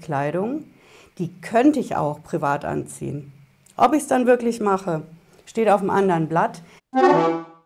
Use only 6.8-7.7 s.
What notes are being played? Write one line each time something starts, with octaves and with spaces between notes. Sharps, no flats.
C4
F#4
D4
E3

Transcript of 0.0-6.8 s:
Kleidung. Die könnte ich auch privat anziehen. Ob ich es dann wirklich mache, steht auf einem anderen Blatt,